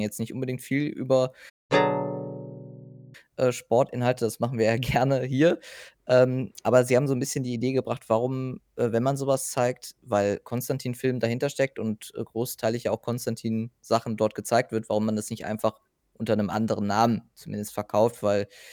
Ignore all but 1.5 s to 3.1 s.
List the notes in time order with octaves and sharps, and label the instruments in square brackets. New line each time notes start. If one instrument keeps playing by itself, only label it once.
[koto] B2 D3 F#3 G#4 A5 A#5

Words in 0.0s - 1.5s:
jetzt nicht unbedingt viel über,